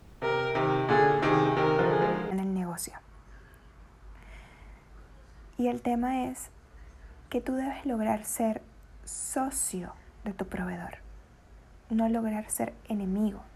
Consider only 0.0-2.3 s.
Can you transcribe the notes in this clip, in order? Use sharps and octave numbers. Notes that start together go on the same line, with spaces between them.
C3 A#4
C3 D#3
A#2 D3 G#4
C3 D#3 G#4
C3 D#3 A#4
D3 F3
G#4
F3 G#3